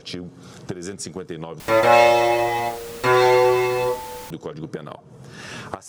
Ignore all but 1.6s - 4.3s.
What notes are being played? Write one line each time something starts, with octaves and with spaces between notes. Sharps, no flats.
A2
A#2
B2